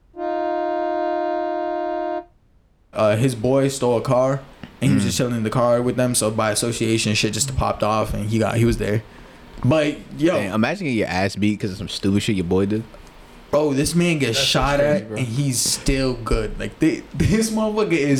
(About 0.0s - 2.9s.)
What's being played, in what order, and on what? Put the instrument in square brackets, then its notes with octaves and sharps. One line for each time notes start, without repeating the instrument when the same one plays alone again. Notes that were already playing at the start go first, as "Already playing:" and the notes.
[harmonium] D#4 F4